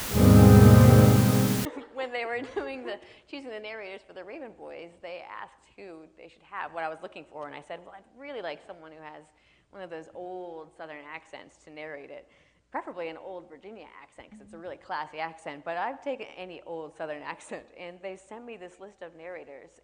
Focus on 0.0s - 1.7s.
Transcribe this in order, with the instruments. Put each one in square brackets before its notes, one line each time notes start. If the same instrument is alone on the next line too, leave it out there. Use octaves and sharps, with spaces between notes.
[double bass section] D#2 G#2 B2 G3 G#3 C4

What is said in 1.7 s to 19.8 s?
when they were doing the choosing the narrators for the Raven Boys, they asked who they should have, what I was looking for, and I said, well, I'd really like someone who has one of those old Southern accents to narrate it, preferably an old Virginia accent because it's a really classy accent. But I've taken any old Southern accent, and they sent me this list of narrators,